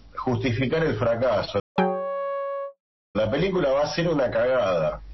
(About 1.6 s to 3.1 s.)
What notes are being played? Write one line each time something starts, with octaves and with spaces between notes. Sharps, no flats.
F#3 G#4 C#5 G5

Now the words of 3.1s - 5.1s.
La película va a ser una cagada.